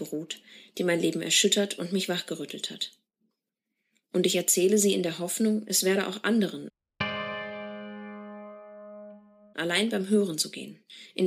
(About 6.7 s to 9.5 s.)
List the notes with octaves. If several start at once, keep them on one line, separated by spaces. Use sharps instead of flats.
G#3 C5 D5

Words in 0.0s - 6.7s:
beruht, die mein Leben erschüttert und mich wachgerüttelt hat. Und ich erzähle sie in der Hoffnung, es werde auch anderen